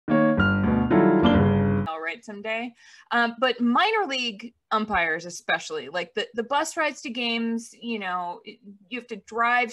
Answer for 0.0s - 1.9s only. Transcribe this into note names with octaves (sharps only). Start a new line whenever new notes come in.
D#3 A#3 C#5
G1 F6
D2 B2
D#3 F#3 G3 E4 F4 A4
F#1 A#3 D4 G7
G1 C#3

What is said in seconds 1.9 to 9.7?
i'll write someday um but minor league umpires especially like the the bus rides to games you know you have to drive